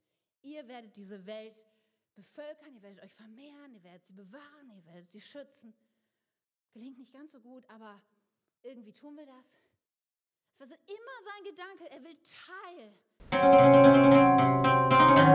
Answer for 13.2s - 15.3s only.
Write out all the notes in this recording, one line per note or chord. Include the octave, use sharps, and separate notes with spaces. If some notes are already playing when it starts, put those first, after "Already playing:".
F#3 C4
C#4
C4
C3 C#4
C4
C3 C#4
C4
C#4
F#3 C4
C3
C4
C4 F4
D#4
C#4
D#3 F#3 D#4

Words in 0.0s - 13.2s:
ihr werdet diese Welt bevölkern, ihr werdet euch vermehren, ihr werdet sie bewahren, ihr werdet sie schützen. Gelingt nicht ganz so gut, aber irgendwie tun wir das. Es war immer sein Gedanke, er will Teil,